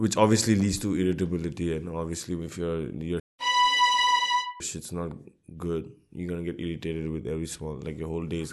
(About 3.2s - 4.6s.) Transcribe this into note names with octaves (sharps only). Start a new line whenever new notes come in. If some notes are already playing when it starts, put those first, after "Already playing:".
B5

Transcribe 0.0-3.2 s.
which obviously leads to irritability, and obviously if your your